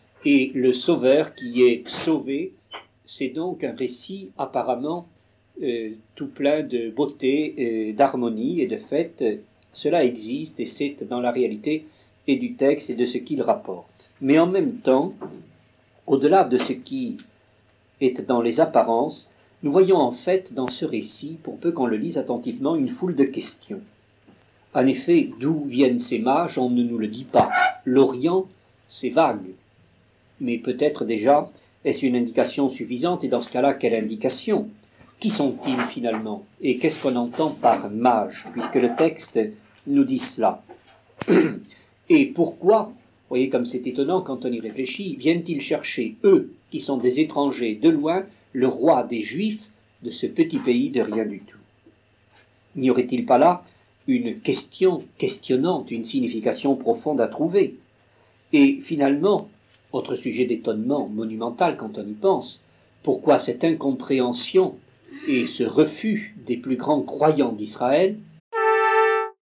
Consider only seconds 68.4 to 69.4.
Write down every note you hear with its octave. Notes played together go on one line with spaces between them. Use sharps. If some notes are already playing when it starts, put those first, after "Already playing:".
G4 A4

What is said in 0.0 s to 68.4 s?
et le sauveur qui est sauvé. C'est donc un récit apparemment euh, tout plein de beauté, euh, d'harmonie et de fait, cela existe et c'est dans la réalité et du texte et de ce qu'il rapporte. Mais en même temps, au-delà de ce qui est dans les apparences, nous voyons en fait dans ce récit, pour peu qu'on le lise attentivement, une foule de questions. En effet, d'où viennent ces mages, on ne nous le dit pas. L'Orient, c'est vague. Mais peut-être déjà, est-ce une indication suffisante, et dans ce cas-là, quelle indication? Qui sont-ils finalement? Et qu'est-ce qu'on entend par mage, puisque le texte nous dit cela? Et pourquoi voyez comme c'est étonnant quand on y réfléchit, viennent-ils chercher, eux, qui sont des étrangers de loin, le roi des Juifs de ce petit pays de rien du tout. N'y aurait-il pas là une question questionnante, une signification profonde à trouver? Et finalement, autre sujet d'étonnement monumental quand on y pense, pourquoi cette incompréhension et ce refus des plus grands croyants d'Israël